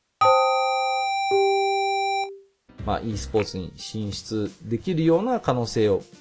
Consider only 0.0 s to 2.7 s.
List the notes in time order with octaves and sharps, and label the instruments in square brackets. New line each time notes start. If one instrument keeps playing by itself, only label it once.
[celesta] C5 A5 D#6 [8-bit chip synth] G5
[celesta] G4